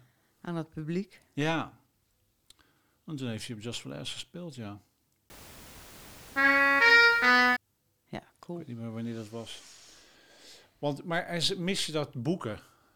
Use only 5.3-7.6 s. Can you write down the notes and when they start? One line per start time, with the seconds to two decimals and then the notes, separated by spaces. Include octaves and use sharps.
6.37 C#4
6.80 A#4
7.22 B3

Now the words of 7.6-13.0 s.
Ja, Ik cool. weet niet meer wanneer dat was. Want, maar mis je dat boeken?